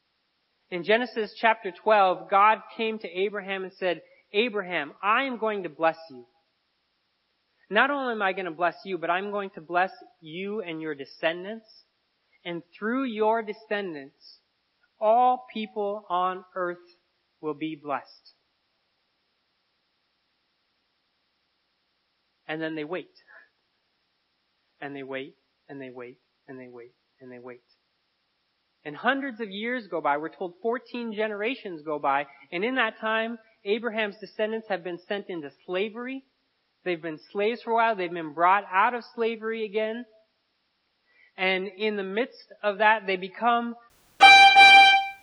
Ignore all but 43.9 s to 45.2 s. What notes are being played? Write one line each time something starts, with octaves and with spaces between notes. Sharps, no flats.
G5
G5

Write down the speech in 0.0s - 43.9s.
In Genesis chapter 12, God came to Abraham and said, Abraham, I am going to bless you. Not only am I going to bless you, but I'm going to bless you and your descendants. And through your descendants, all people on earth will be blessed. And then they wait. And they wait, and they wait, and they wait, and they wait. And hundreds of years go by. We're told 14 generations go by. And in that time, Abraham's descendants have been sent into slavery. They've been slaves for a while. They've been brought out of slavery again. And in the midst of that, they become